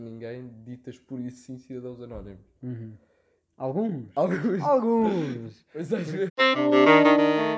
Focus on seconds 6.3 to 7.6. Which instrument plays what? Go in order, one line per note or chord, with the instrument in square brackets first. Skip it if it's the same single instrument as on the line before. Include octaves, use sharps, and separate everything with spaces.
[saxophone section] C4
[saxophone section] C3 [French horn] D4
[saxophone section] C3
D#3
D#3
D#3
A3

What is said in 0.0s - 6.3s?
ninguém, ditas por isso sim cidadãos anónimos. Uhum. Alguns. Alguns. Alguns. Pois às vezes.